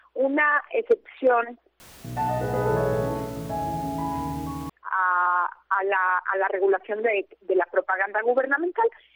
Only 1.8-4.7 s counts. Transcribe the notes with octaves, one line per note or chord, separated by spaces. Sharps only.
B1
B1 F#5 A5
D#5 F#5
A2 G#4 B4
B1 G#4 B4
E3 A4 C#5
C#5 E5
A2
C#3
C#3
E3
D#2 E5 G#5
E3
C#3
E3 G#5 B5
D#2
D#2
C#6